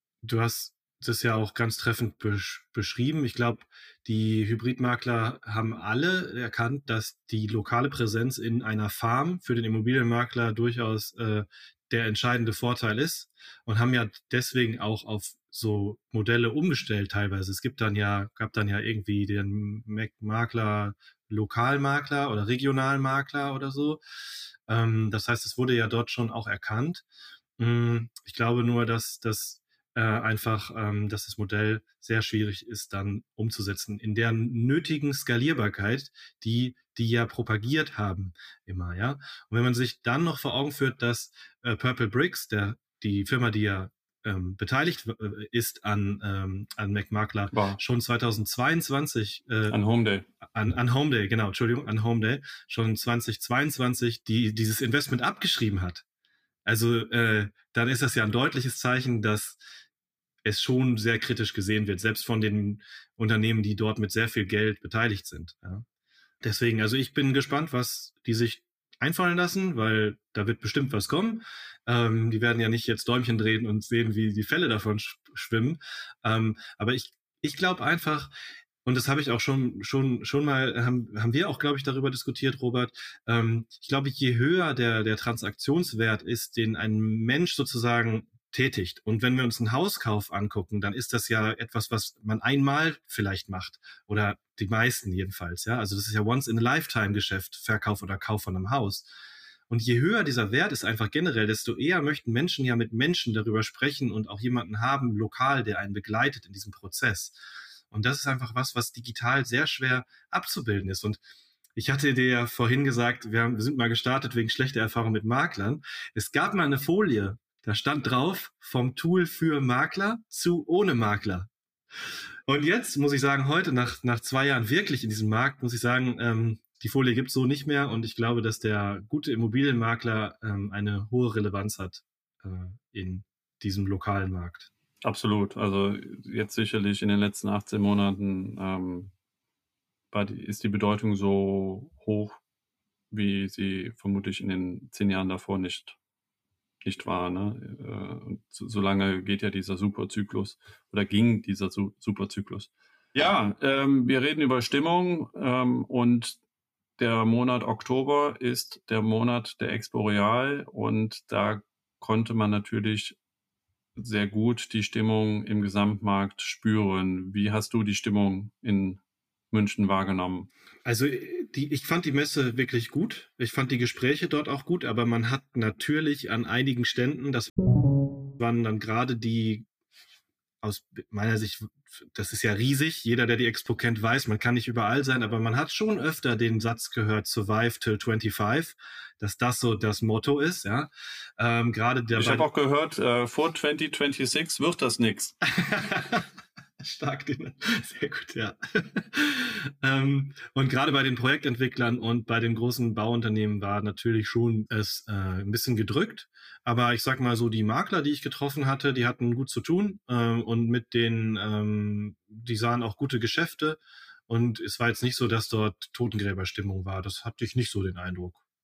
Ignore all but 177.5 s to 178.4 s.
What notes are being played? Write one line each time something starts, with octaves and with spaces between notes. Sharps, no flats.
F#3
B2
D3
C#3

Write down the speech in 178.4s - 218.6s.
waren dann gerade die aus meiner Sicht, das ist ja riesig. Jeder, der die Expo kennt, weiß, man kann nicht überall sein, aber man hat schon öfter den Satz gehört, survive till 25, dass das so das Motto ist, ja. Ähm, gerade der ich habe auch gehört, äh, vor 2026 wird das nix. Stark, sehr gut, ja. ähm, und gerade bei den Projektentwicklern und bei den großen Bauunternehmen war natürlich schon es äh, ein bisschen gedrückt. Aber ich sag mal so, die Makler, die ich getroffen hatte, die hatten gut zu tun ähm, und mit den, ähm, die sahen auch gute Geschäfte. Und es war jetzt nicht so, dass dort Totengräberstimmung war. Das hatte ich nicht so den Eindruck.